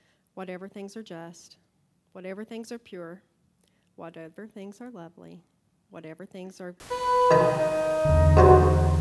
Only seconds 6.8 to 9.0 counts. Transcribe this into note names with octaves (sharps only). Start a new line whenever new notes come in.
B4
D#3 D#4 A#5
E2 D3
G2 F#4 C5